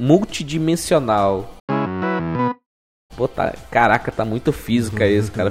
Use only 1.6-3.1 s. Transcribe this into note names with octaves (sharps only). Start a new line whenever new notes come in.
C#3 G#3 E4
F#2
F#3 E4 B4
E2
B2 B3